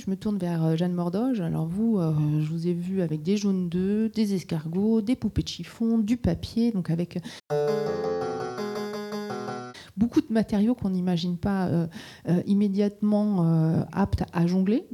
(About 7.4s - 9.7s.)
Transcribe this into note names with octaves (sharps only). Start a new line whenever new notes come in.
D3
G#3
F2
F2
B2
B2
G#3
G#3
G#3
G#3
B2
B2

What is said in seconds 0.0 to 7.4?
Je me tourne vers Jeanne Mordoge. Alors vous, je vous ai vu avec des jaunes d'œufs, des escargots, des poupées de chiffon, du papier, donc avec